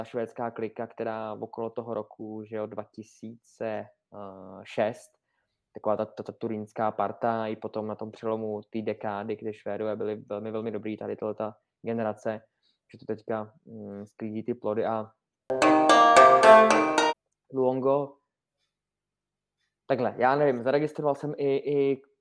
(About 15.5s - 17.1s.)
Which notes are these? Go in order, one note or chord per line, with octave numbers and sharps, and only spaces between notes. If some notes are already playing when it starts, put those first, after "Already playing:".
Already playing: C3
D#3
A#3
C3
C3 A3
D#3
A#4